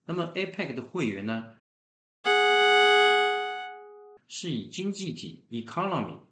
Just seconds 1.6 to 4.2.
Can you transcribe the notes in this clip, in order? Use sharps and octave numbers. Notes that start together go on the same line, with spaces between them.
G#4 F#5